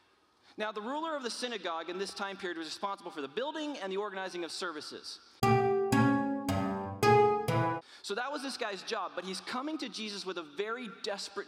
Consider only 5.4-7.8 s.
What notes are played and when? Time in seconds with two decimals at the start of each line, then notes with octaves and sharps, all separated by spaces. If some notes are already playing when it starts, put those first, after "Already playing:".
5.43 G4
5.92 C#4
6.49 G2
7.03 G#4
7.48 E3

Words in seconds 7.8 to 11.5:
So that was this guy's job, but he's coming to Jesus with a very desperate